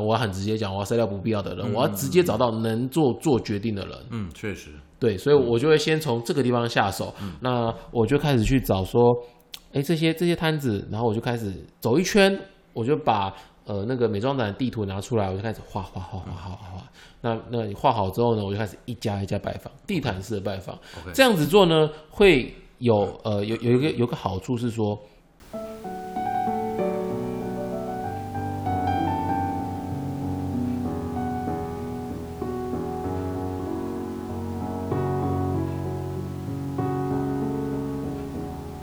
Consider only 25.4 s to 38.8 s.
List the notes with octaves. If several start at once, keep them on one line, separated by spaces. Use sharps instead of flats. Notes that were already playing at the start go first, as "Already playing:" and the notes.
A3 E5
F#3 F#5
A2 F#5
G5
F#5
A3
F#3 D5
B1
F#3 F#5
D5
A3 E5
F#5
G1 G5
G1 G5
F#2 F#5
G5
E3
A5
F#2 G5
F#2
C#3
F#2
B2
E2
B2 F#5
E2
B2
E2
B2 F#4
E2
F#2
F#2
F#4
F#1 E4
F#1
F#1
F#2
C#3 F#4
F#2 F#4
C#3 E4
F#3
F#3
C#3
C#3 F#4
C#2
A3
C#2
E2
E2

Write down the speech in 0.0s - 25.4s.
我要很直接讲，我要筛掉不必要的人，我要直接找到能做做决定的人。嗯，确实，对，所以我就会先从这个地方下手。嗯那我就开始去找说，哎，这些这些摊子，然后我就开始走一圈，我就把呃那个美妆展的地图拿出来，我就开始画画画画画画画。那那你画好之后呢，我就开始一家一家拜访，地毯式的拜访。这样子做呢，会有呃有有一个有个好处是说。